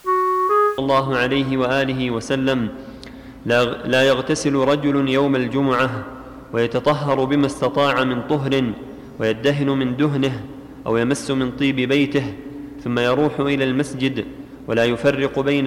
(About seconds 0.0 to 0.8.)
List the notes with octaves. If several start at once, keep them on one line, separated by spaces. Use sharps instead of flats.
F#4
G#4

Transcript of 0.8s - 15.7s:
الله عليه وآله وسلم لا يغتسل رجل يوم الجمعة ويتطهر بما استطاع من طهر ويدهن من دهنه أو يمس من طيب بيته ثم يروح إلى المسجد ولا يفرق بين